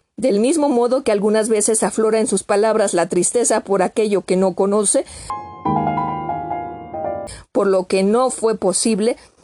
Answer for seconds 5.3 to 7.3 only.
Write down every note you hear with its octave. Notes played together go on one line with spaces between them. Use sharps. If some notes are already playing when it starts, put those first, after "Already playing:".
Already playing: G#5 C6
D#2 D#3 G#3 G5 B5
F5 G#5
F5 G#5
G5 B5
G5 B5
F5 G#5
F5 G#5
D#5 G5
D5 F5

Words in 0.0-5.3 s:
del mismo modo que algunas veces aflora en sus palabras la tristeza por aquello que no conoce,